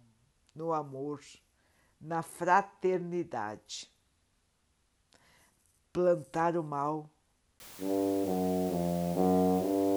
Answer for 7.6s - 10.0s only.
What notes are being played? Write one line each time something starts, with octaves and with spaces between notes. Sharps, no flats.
G2
F#2
F2
F#2
G2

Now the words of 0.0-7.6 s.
no amor, na fraternidade. Plantar o mal